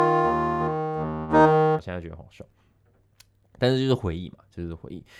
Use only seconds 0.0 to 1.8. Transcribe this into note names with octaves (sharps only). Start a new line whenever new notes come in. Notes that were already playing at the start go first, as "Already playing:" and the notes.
Already playing: D#3 F4
D#2
D#3
D#2
D#3 D#4